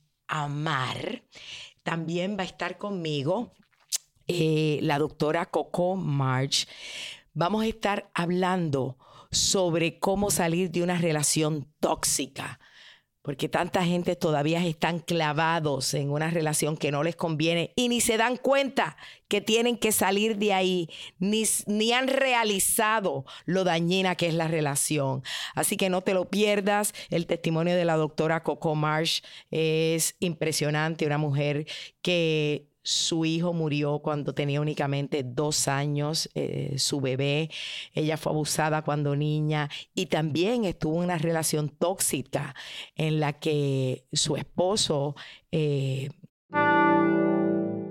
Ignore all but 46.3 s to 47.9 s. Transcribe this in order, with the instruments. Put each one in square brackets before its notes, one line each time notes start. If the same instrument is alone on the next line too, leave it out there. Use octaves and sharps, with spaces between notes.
[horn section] A2 E3 G3 D4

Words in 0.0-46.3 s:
amar. También va a estar conmigo eh, la doctora Coco March. Vamos a estar hablando sobre cómo salir de una relación tóxica porque tanta gente todavía están clavados en una relación que no les conviene y ni se dan cuenta que tienen que salir de ahí, ni, ni, han realizado lo dañina que es la relación. Así que no te lo pierdas. El testimonio de la doctora Coco Marsh es impresionante, una mujer que su hijo murió cuando tenía únicamente dos años, eh, su bebé. Ella fue abusada cuando niña y también estuvo en una relación tóxica en la que su esposo eh,